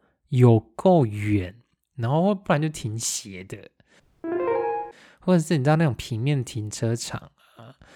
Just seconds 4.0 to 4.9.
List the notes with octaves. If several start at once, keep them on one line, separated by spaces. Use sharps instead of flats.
E4
F4
C5
A#4
G#5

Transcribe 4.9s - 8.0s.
或者是你知道那种平面停车场啊，